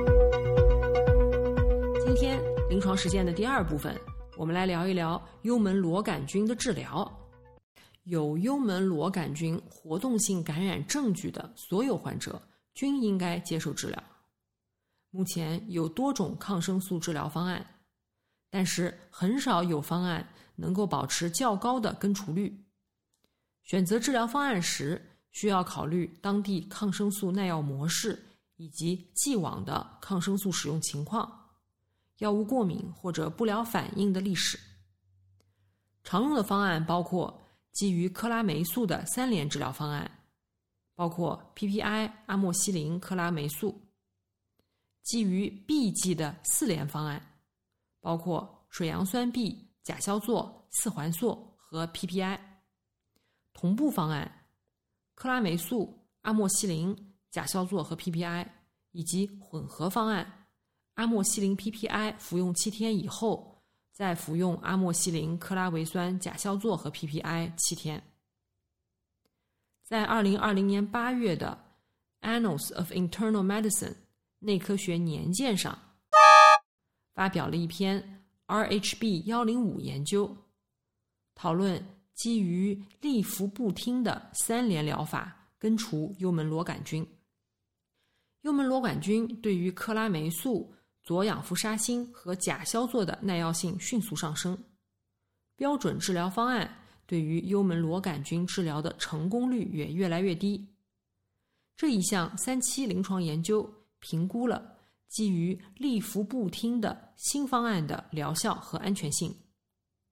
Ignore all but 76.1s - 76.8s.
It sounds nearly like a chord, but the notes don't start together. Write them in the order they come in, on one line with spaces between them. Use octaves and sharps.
D#5 A5 D6 G#5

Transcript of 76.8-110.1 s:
发表了一篇 RHB 幺零五研究，讨论基于利福布汀的三联疗法根除幽门螺杆菌。幽门螺杆菌对于克拉霉素。左氧氟沙星和甲硝唑的耐药性迅速上升，标准治疗方案对于幽门螺杆菌治疗的成功率也越来越低。这一项三期临床研究评估了基于利福布汀的新方案的疗效和安全性。